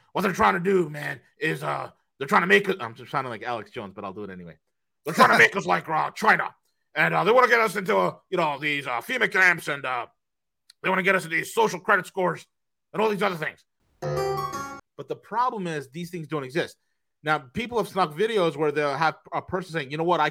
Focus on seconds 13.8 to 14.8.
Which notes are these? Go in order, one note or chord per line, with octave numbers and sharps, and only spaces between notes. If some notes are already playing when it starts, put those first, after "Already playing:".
D2
G4
C#6
C#4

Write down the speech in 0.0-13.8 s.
What they're trying to do, man, is uh, they're trying to make us. I'm just sounding like Alex Jones, but I'll do it anyway. They're trying to make us like uh, China, and uh, they want to get us into uh, you know these uh, FEMA camps, and uh, they want to get us into these social credit scores and all these other things.